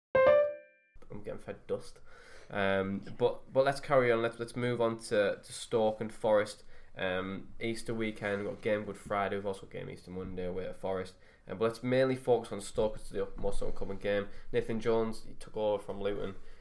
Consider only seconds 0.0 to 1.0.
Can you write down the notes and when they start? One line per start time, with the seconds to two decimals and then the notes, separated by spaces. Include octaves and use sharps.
0.15 C5
0.27 D5